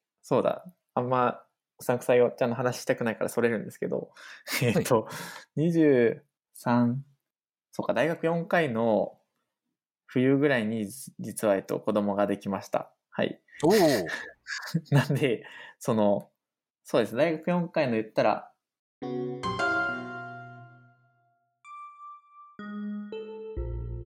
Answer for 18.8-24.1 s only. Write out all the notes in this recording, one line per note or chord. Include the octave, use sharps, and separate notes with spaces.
C#3 B3 F#4
A#1 F#2 G4 C6
E4 G4 C#5 F5
B2
D6
G#3
A4
A#1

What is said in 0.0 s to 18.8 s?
そうだ、あんま、うさんくさいおっちゃんの話したくないからそれるんですけど、えっと、23、そうか、大学4回の 冬ぐらいに、実は、えっと、子供ができました。はい。おおなんで、その、そうです。大学4回の言ったら、